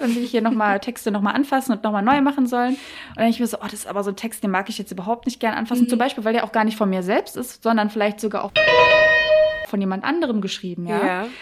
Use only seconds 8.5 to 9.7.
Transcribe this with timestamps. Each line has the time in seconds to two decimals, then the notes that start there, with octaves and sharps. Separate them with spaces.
8.57 D#5
8.68 B4
8.80 D#5
8.91 D#5